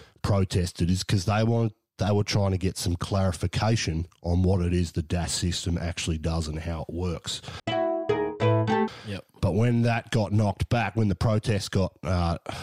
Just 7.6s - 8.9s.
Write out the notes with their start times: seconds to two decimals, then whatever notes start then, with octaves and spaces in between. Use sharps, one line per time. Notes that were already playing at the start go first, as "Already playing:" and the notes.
7.67 E4 F#4
8.09 D#2 G#4 A#4
8.40 A2 E4 B4
8.67 A3 G4 A4